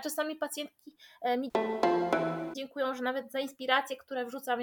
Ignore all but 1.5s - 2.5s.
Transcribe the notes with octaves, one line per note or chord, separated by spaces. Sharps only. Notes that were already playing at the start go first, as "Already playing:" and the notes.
A3
F3
E3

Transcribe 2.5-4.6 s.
dziękują że nawet za inspiracje, które wrzucam,